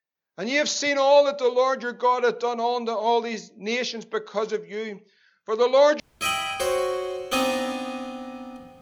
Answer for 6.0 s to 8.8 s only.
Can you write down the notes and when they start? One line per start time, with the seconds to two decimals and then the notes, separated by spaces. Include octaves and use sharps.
6.21 E4 D#5 E5 G5 B5
6.60 F#4 C5 C#5
7.32 B3 C4 D4 D#4 G#5 A#5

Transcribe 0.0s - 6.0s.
And ye have seen all that the Lord your God hath done unto all these nations because of you. For the Lord